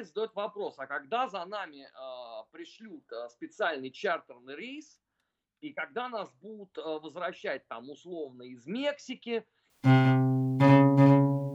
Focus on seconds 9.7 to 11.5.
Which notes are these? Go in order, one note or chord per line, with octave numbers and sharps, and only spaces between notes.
C3
C#3
C#3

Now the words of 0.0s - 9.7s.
задают вопрос, а когда за нами пришлют специальный чартерный рейс, и когда нас будут возвращать там условно из Мексики,